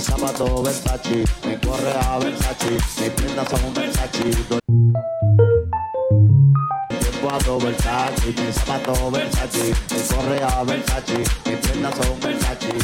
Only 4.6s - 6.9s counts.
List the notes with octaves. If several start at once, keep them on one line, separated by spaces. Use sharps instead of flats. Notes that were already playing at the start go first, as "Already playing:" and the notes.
A#2
E5
G#2
A#4
E2
A5
C5
G#2
C#3
D#6
G5